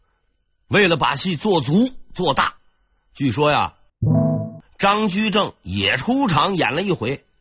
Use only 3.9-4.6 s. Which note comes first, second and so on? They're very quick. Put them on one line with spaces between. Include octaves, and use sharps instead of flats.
A2 D#3 B3 A3